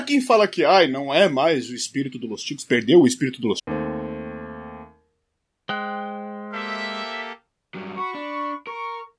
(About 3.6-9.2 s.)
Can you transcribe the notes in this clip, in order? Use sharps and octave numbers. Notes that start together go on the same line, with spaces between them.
D#2 A3 C4
G#3 C5 G5 F#6
A#3 G4 A4 E5
G2 F#3
F#4 B5 C#6
D4
A#4 C#6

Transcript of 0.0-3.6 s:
quem fala que, ai, não é mais o espírito do Los Chicos, perdeu o espírito do Los